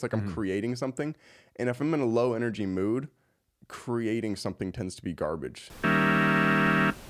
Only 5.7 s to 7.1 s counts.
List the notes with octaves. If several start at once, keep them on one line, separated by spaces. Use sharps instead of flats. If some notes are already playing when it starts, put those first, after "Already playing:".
D#3 G3 A#3 C#4 E5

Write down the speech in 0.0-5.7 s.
like I'm mm-hmm. creating something. And if I'm in a low energy mood, creating something tends to be garbage.